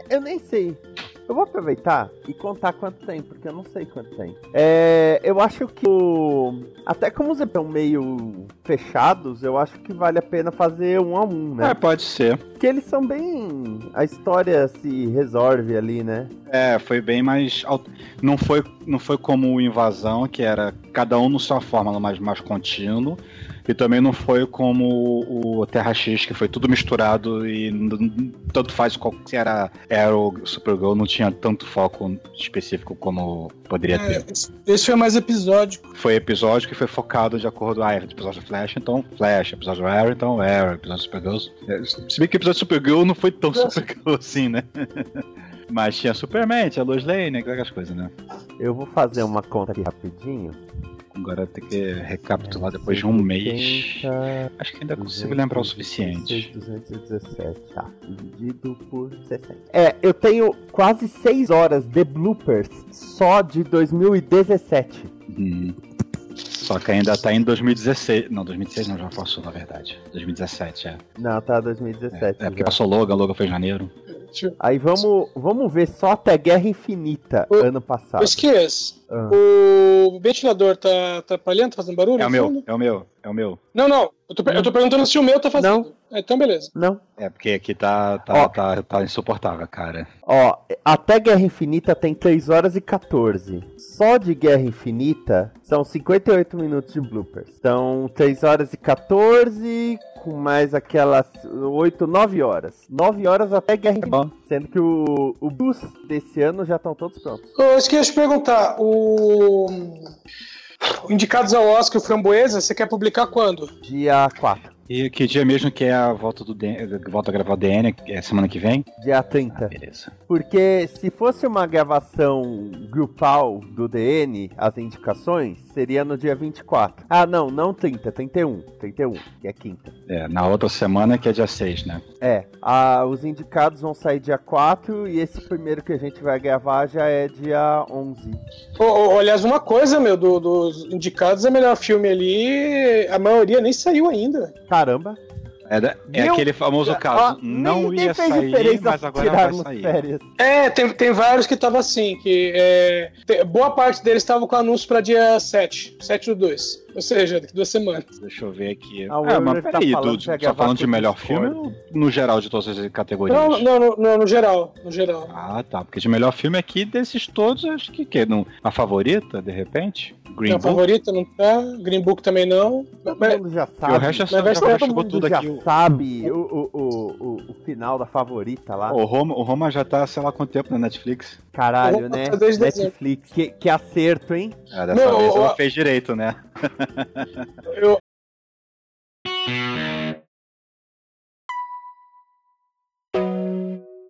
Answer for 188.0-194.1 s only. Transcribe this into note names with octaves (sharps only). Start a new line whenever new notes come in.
F#4
B2
D#2
B5
F#3 F#4 B4 D#5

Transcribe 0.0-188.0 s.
Eu nem sei. Eu vou aproveitar e contar quanto tem, porque eu não sei quanto tem. É, eu acho que o... Até como os estão meio fechados, eu acho que vale a pena fazer um a um, né? É, pode ser. Porque eles são bem... A história se resolve ali, né? É, foi bem mais. Não foi, não foi como o Invasão, que era cada um no sua fórmula, mas mais contínuo. E também não foi como o Terra X, que foi tudo misturado e tanto faz qual se era Arrow, Supergirl, não tinha tanto foco específico como poderia É, ter. esse- foi mais episódico. Foi episódio que foi focado de acordo. Ah, era episódio Flash, então Flash, episódio Arrow, então Arrow, episódio Supergirl. É, Se bem que o episódio Supergirl não foi tão Nossa. Supergirl assim, né? Mas tinha Superman, tinha Lois Lane, aquelas coisas, né? Eu vou fazer uma conta aqui rapidinho. Agora tem que recapitular depois de um mês. 80, Acho que ainda consigo lembrar o suficiente. 217, tá. Dividido por 60. É, eu tenho quase 6 horas de bloopers só de 2017. Hum. Só que ainda tá em 2016. Não, 2016 não, já passou, na verdade. 2017, é. Não, tá 2017. É, porque já. passou Logan, Logan foi em janeiro. Aí vamos, vamos ver só até Guerra Infinita, Ô, ano passado. Esquias, Ah. o ventilador tá atrapalhando, tá fazendo barulho? É o meu, fundo? é o meu, é o meu. Não, não. Eu tô, eu tô perguntando se o meu tá fazendo. É, então, beleza. Não. É, porque aqui tá, tá, Ó. tá, tá insuportável, cara. Ó, até Guerra Infinita tem 3 horas e 14. Só de Guerra Infinita são 58 minutos de bloopers. São 3 horas e 14, com mais aquelas 8, 9 horas. 9 horas até Guerra Tá bom. Sendo que o, o bus desse ano já estão todos prontos. Eu te perguntar. O. Indicados ao Oscar o Framboesa, você quer publicar quando? Dia 4, E que dia mesmo que é a volta do DN, volta a gravar o DN, que é semana que vem? dia 30. Beleza. Porque se fosse uma gravação grupal do DN, as indicações, seria no dia 24. Ah, não, não 30, 31. 31, que é quinta. É, na outra semana que é dia 6, né? É, a, os indicados vão sair dia 4 e esse primeiro que a gente vai gravar já é dia 11. Ô, ô, aliás, uma coisa, meu, do- dos indicados, é melhor filme ali, a maioria nem saiu ainda. Caramba. É, da- é aquele famoso caso. não nem ia fez sair, mas agora vai sair. férias. É, tem, tem vários que tava assim, que é, te- boa parte deles estavam com anúncio pra dia 7, 7 do 2. Ou seja, daqui duas semanas. Deixa eu ver aqui. A Ah, mas tá peraí, falando Dudu, que vai só falando de melhor filme ou no geral de todas as categorias? Não, não, não, não, no geral, no geral. Ah, tá. Porque de melhor filme aqui, desses todos, acho que que não, a favorita, de repente? Green Minha Book. favorita não tá, Green Book também não. Todo Mas- mundo já sabe. o resto já, mas já, vai já ser chegou tudo já aqui. Sabe o, o, o, o, o final da favorita lá. o, Roma, o Roma já tá, sei lá quanto tempo na Netflix. Caralho, Eu né? desde Netflix. Que, que acerto, hein? É, dessa Não, vez o- ela fez direito, né? Eu,